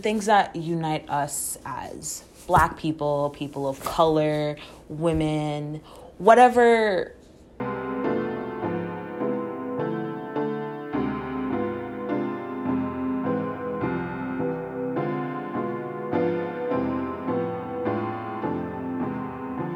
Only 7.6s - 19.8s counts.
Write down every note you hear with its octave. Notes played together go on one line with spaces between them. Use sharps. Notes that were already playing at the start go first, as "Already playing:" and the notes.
Already playing: C2 C3 G#3 B3
E2 B2 A3 D4 F4
G#2 F3 B3
C3 G#3 B3 E4
D3 F3 A3 E4
D3 A3 D4
D2 C3 G#3
G#2 G#3 B3 F4
C3 G#3 D4 F4
F2 C3 G#3
G#2 E3 G#3 C4
C2 C3 F3
C2 C3 E3
D3 G#3 C4 F4
B2 G#3 B3 F4
G#2 F3 B3 D4 F4
F2 C3 G#3 C4 E4
A2 F3 B3
A2 G#3 D4 F4
F2 C3 F3 A3 D4
E2 C3 G#3
D3 F3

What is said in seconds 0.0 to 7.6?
things that unite us as black people, people of color, women, whatever